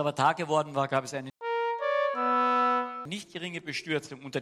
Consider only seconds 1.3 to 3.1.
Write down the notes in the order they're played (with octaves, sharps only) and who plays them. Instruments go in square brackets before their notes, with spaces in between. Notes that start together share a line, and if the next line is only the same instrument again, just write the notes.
[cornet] A#4
[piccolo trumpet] C#5 [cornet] D5
[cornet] B3 [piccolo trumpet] E6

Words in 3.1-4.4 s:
nicht geringe Bestürzung unter